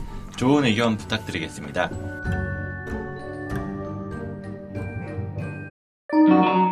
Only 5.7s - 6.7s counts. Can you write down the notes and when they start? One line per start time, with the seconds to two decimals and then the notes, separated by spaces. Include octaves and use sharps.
6.09 D#4 D5
6.28 F#2 F#4
6.43 F#3 A#5